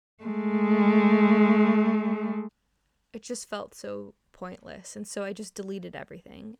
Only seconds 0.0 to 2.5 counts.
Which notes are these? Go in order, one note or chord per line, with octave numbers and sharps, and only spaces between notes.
G#3 A3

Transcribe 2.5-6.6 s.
It just felt so pointless. And so I just deleted everything.